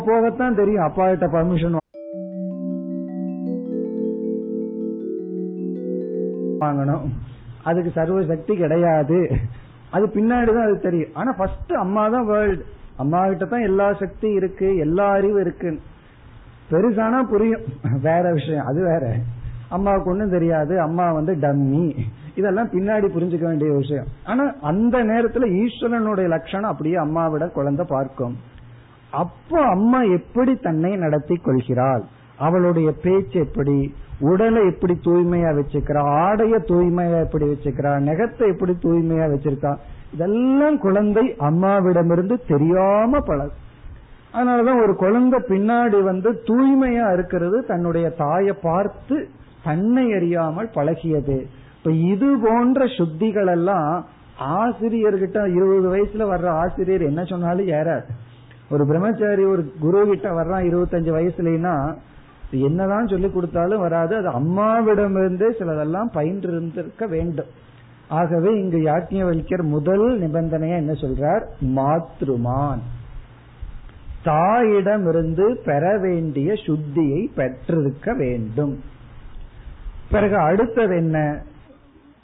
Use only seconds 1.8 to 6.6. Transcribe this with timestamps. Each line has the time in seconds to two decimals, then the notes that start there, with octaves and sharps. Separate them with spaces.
1.94 E4 D5
2.13 F#3
2.32 F#3
2.51 C4
2.71 E4
2.90 F#3
3.08 F#3
3.28 C4
3.46 A3 B4
3.66 E4
3.72 A4
3.85 A3
3.98 A4
4.04 E4
4.24 A3
4.42 E4
4.61 A3
4.81 E4
5.00 F#4
5.18 F#3
5.38 F#3
5.57 C4
5.75 F#4 B4
5.96 F#3
6.01 A4
6.14 F#3
6.34 C4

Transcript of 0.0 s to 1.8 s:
போகத்தான் தெரியும் அப்பா கிட்ட பர்மிஷன்